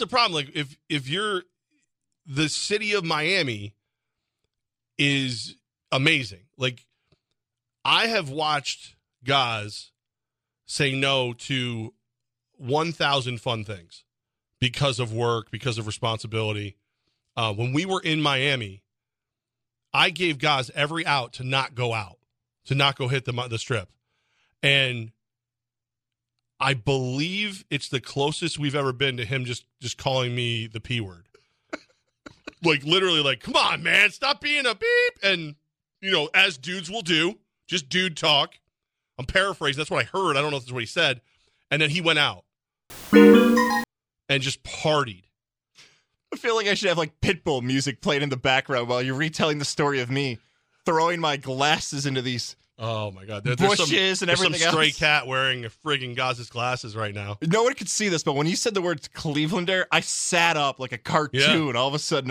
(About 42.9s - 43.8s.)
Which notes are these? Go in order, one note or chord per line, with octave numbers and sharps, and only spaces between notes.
G#3 D4 F#4 A#4
A#3 B4
B5 C6 A#6
G#5 A#6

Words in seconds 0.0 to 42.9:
the problem. Like, if if you're the city of Miami is amazing. Like, I have watched guys say no to one thousand fun things because of work, because of responsibility. Uh, when we were in Miami, I gave guys every out to not go out, to not go hit the the strip, and I believe it's the closest we've ever been to him just just calling me the p word, like literally, like come on, man, stop being a beep, and you know, as dudes will do, just dude talk. I'm paraphrasing. That's what I heard. I don't know if that's what he said, and then he went out